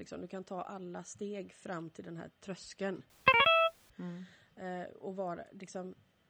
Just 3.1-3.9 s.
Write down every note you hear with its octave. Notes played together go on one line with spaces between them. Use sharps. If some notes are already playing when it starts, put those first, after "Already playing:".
C5
A#4
C#5
E5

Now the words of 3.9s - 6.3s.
Mm. Eh, och vara, liksom,